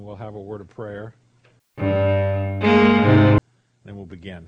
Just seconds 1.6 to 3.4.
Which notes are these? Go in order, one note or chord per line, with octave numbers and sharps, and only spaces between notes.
G2
G#3 A#3
G#2 C3